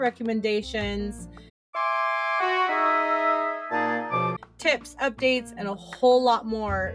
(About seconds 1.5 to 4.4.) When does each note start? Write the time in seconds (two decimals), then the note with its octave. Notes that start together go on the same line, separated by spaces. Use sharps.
1.75 E5 G#5 C6 D6
2.40 F#4
2.69 D#4 G#4 D#5 E5
3.71 A#2 A#3 D#4 G#4 A5
4.12 C#2 B2 F3 D6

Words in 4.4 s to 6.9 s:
tips, updates, and a whole lot more.